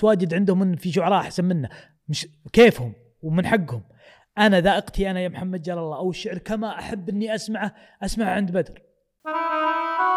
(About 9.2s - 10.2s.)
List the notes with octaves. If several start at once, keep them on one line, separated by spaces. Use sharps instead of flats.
D#4
E4
D#4
E4
F#4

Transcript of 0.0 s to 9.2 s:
واجد عندهم إن في شعراء أحسن منه. مش كيفهم ومن حقهم. أنا ذائقتي أنا يا محمد جلال الله أو الشعر كما أحب أني أسمعه أسمعه عند بدر